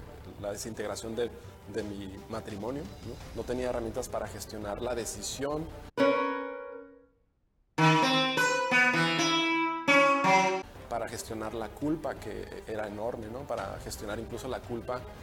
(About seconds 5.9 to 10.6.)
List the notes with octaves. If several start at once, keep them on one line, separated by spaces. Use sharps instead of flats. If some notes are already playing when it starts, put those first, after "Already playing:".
C#4 A#4 B4
D#3
C4
B4
B3
E3
E4
C#4
F#3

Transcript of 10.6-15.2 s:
para gestionar la culpa, que era enorme, ¿no? para gestionar incluso la culpa